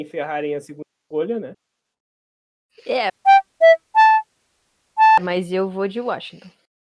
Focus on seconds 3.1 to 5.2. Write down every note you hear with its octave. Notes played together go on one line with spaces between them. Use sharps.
G5
E5
A5
A5